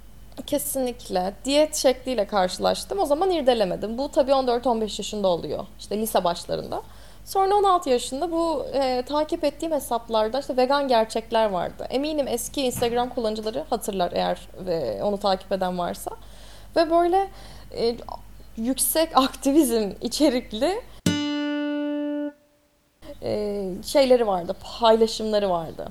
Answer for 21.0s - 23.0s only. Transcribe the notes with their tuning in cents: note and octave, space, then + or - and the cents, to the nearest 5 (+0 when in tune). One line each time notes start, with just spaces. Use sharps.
D4 -5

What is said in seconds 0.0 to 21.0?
Kesinlikle. Diyet şekliyle karşılaştım. O zaman irdelemedim. Bu tabii 14-15 yaşında oluyor. İşte lise başlarında. Sonra 16 yaşında bu e, takip ettiğim hesaplarda işte vegan gerçekler vardı. Eminim eski Instagram kullanıcıları hatırlar eğer e, onu takip eden varsa. Ve böyle e, yüksek aktivizm içerikli